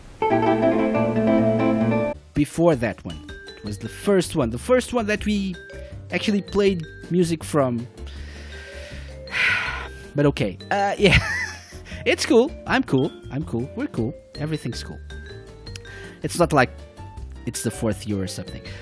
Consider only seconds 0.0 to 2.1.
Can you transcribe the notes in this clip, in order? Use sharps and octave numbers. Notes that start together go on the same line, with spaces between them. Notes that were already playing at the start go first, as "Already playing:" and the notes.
A4
A#2 E4 G4
A4
E4 G4
A3
C4 E4
A3 F4
C4 E4
A#2 D4
A3
C4 E4
A#2
A3 C4 E4
A#2
D4